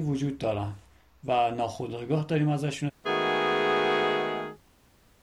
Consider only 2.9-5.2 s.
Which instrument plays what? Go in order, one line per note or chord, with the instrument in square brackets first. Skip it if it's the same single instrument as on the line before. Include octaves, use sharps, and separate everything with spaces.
[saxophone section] D#3 G#3 A3 B3 F#4 G#4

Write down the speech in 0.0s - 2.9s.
وجود دارن و ناخودآگاه داریم ازشون